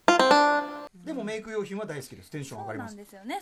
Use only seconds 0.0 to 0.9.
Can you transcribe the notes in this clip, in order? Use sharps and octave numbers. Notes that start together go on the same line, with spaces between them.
F4
C4
D4